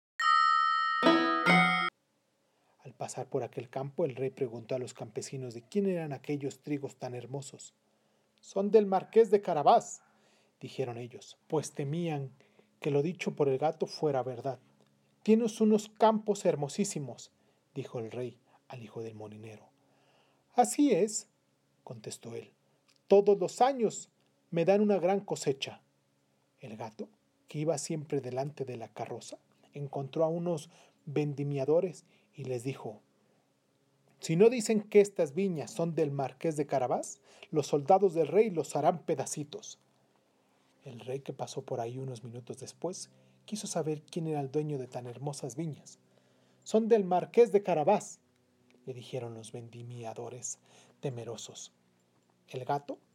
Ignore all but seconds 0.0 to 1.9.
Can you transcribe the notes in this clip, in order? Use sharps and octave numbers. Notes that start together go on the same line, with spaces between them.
D#6 E6 A#6
B3 E4
F3 F#5 F6 C7 C#7